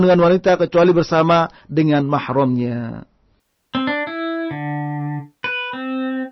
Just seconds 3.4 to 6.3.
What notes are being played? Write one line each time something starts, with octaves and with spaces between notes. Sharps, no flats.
C4
D4
E4
D3
B4
C4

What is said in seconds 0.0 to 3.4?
dengan wanita kecuali bersama dengan mahramnya.